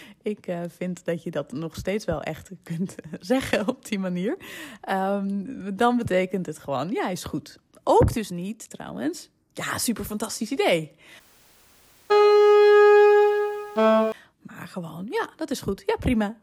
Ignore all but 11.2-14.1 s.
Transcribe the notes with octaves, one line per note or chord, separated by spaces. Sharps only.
G#4
A3